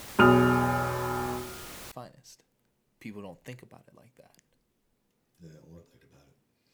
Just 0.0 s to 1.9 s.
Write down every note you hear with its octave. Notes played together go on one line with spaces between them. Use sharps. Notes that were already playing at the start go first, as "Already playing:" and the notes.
B1 E2 B2 D#6 F6 F7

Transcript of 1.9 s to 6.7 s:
finest. People don't think about it like that. Yeah, I want to think about it.